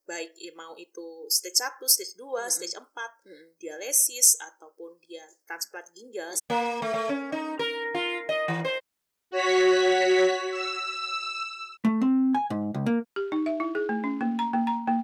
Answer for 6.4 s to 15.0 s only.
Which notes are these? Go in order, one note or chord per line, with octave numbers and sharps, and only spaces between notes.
A#3
A3
A3
C#4
D#4
A#4
F4
D#5
E3
C5
F#4 C#5 B6
E6
A3
C4
G#5
G#2
C#2
A#3
G4
D#4
E5
E4
G#4
A3
C#4
A#3
A#5
A#3
A#5
A#3